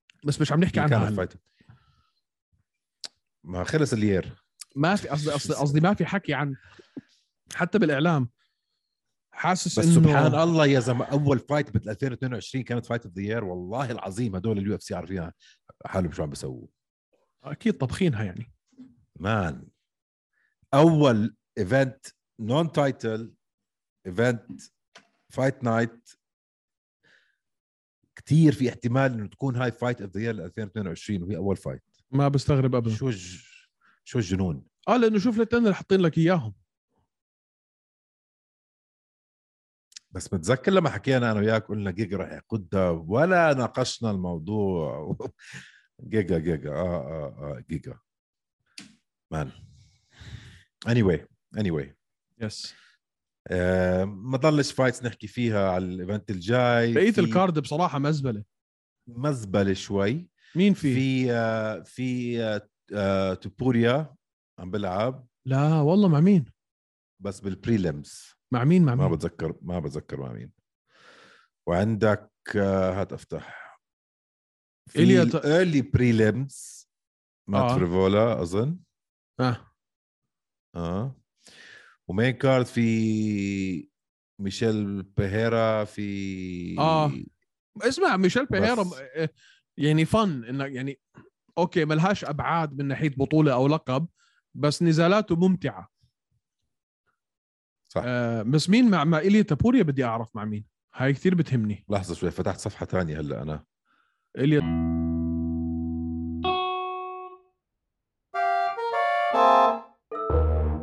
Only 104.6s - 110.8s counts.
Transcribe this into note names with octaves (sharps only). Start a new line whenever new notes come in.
E2
F#4
G4 F5
A#4
C#5 D5 F5
A#3 C4 G#4 E5 A5
A4 E5 E6
D#2 F#4 B4